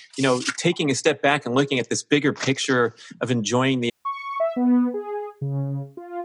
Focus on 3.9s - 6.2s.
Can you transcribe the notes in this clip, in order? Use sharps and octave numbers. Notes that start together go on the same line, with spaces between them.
C#6
E5
B3
G#4
C#3
F4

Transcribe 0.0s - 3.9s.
you know taking a step back and looking at this bigger picture of enjoying the